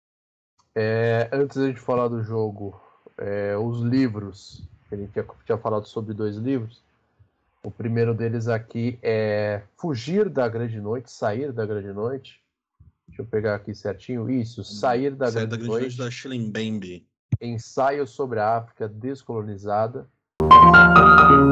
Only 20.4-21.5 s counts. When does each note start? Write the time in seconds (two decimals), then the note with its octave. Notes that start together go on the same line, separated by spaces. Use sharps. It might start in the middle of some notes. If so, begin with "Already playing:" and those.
Already playing: D#2
20.51 C6
20.62 F3
20.74 F6
20.96 D#2 D#6
21.18 D#6
21.30 C#3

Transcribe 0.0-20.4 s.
É, antes de falar do jogo, é, os livros. A gente tinha, tinha falado sobre dois livros. O primeiro deles aqui é Fugir da Grande Noite, Sair da Grande Noite. Deixa eu pegar aqui certinho. Isso, Sair da, Sair grande, da grande Noite. da Schillenbembe. Ensaio sobre a África Descolonizada